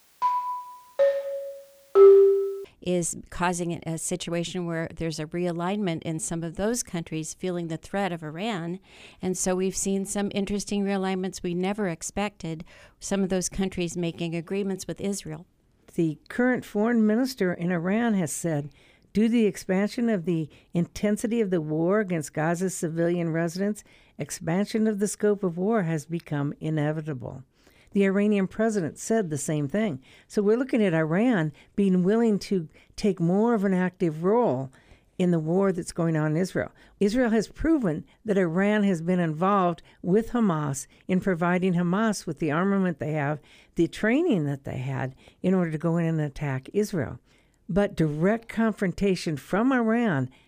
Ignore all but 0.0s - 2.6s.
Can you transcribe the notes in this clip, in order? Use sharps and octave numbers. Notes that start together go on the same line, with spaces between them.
B5
C#5
G4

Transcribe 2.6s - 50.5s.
is causing a situation where there's a realignment in some of those countries feeling the threat of Iran. And so we've seen some interesting realignments we never expected, some of those countries making agreements with Israel. The current foreign minister in Iran has said Due to the expansion of the intensity of the war against Gaza's civilian residents, expansion of the scope of war has become inevitable. The Iranian president said the same thing. So we're looking at Iran being willing to take more of an active role in the war that's going on in Israel. Israel has proven that Iran has been involved with Hamas in providing Hamas with the armament they have, the training that they had in order to go in and attack Israel. But direct confrontation from Iran